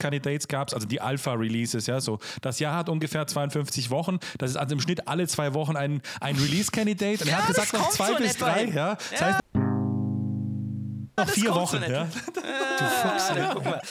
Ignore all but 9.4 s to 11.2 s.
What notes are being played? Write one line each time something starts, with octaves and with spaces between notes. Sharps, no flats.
G#2 C3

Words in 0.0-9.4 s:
Candidates gab es, also die Alpha-Releases, ja so. Das Jahr hat ungefähr 52 Wochen. Das ist also im Schnitt alle zwei Wochen ein, ein Release-Candidate. Und ja, er hat gesagt, noch zwei so bis drei, ja. Das ja, heißt